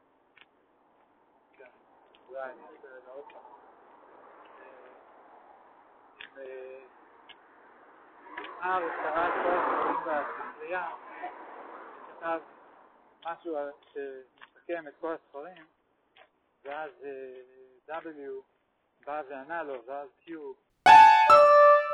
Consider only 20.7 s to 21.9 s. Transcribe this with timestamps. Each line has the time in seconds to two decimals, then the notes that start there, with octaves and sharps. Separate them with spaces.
20.86 F#5 G#5 A5
21.30 D5 E6